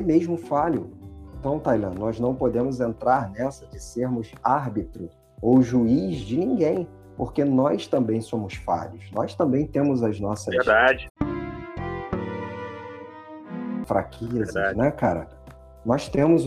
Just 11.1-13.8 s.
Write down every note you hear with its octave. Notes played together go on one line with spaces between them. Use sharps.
G#1 C#2 D4 E4 F4
F1 F4 G4 B4
F#2 A2 F#3 D4 A#4 B4
D#4
F3 G#3 B3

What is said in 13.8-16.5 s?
fraquezas, Verdade. né, cara? Nós temos